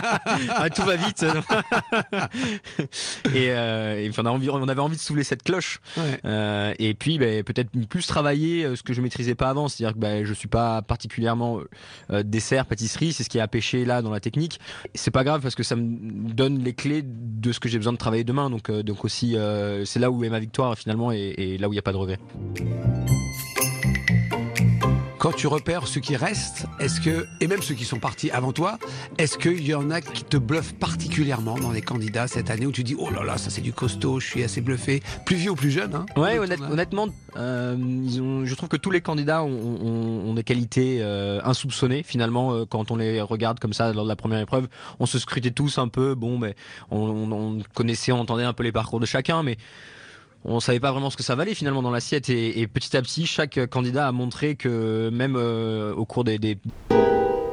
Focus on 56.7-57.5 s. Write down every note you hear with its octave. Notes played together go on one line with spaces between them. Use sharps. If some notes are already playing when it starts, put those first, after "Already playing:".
E4 G4 G#4 A#4 B4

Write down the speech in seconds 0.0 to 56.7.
Ah, tout va vite. et, et on, a envie, on avait envie de soulever cette cloche. Ouais. Et puis ben, peut-être plus travailler ce que je maîtrisais pas avant, c'est-à-dire que ben, je suis pas particulièrement dessert, pâtisserie, c'est ce qui a pêché là dans la technique. C'est pas grave parce que ça me donne les clés de ce que j'ai besoin de travailler demain, donc euh, aussi euh, c'est là où est ma victoire finalement et, et là où il y a pas de regret. Quand tu repères ceux qui restent, est-ce que, et même ceux qui sont partis avant toi, est-ce qu'il y en a qui te bluffent particulièrement dans les candidats cette année où tu dis, oh là là, ça c'est du costaud, je suis assez bluffé, plus vieux ou plus jeune, hein Ouais, honnête- d'un- honnêtement, euh, ils ont, je trouve que tous les candidats ont, ont- ont des qualités euh, insoupçonnées. Finalement, euh, quand on les regarde comme ça lors de la première épreuve, on se scrutait tous un peu. Bon, mais on, on- on connaissait, on entendait un peu les parcours de chacun, mais on savait pas vraiment ce que ça valait finalement dans l'assiette. Et, et petit à petit, chaque candidat a montré que même euh, au cours de